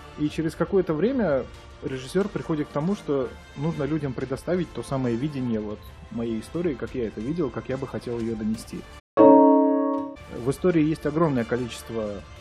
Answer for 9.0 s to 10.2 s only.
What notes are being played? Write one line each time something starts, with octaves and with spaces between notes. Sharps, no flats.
C#4 D#4 A4 C#5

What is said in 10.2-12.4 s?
В истории есть огромное количество